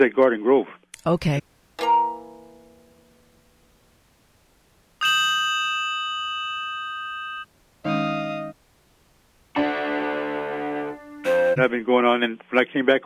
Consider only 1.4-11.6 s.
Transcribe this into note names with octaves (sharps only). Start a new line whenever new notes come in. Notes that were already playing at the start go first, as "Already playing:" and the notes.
E3 A#3 A#5
D#6 G6 E7 F#7
D#3 G#3 C#4 D#4 D#5 F5 D#6
D3 D4 F#4
F2 C5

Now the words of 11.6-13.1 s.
I've been going on. And when I came back